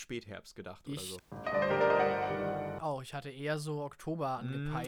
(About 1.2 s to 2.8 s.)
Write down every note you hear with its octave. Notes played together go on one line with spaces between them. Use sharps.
A1
D#5
G2 D3 D5
C5
A1 G4 A#4
A#4 D5
G2 D3 C5 D#5
D5 F#5
G1
G2 D#3 G3
G1